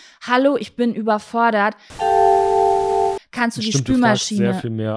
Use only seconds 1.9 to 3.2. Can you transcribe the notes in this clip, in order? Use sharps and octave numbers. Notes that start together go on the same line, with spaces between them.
G4 A4 F5 G5 A5